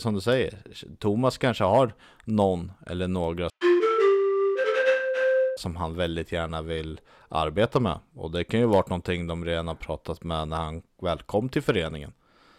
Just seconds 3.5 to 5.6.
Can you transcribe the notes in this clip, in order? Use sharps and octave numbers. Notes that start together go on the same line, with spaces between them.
F4
A4
G4
C5
A4
C5
C5
C5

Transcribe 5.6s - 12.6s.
som han väldigt gärna vill arbeta med. Och det kan ju vara någonting de redan har pratat med när han väl kom till föreningen.